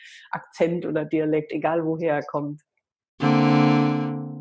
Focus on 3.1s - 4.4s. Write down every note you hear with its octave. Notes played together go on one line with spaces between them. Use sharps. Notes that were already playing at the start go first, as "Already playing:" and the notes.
D3 A#3 C4